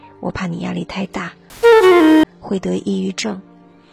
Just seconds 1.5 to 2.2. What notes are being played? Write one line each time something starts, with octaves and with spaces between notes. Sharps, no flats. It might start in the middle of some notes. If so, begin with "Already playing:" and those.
A#4
A4
F#4
F4
D#4